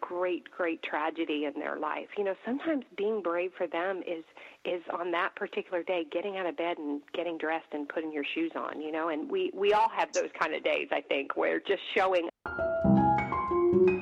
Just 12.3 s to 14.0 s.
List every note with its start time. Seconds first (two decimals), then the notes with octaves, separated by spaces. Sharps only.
12.46 F6
12.59 E5
12.84 C2
12.97 G#5
13.18 C#7
13.32 C6
13.51 F4
13.72 F#3
13.88 D#7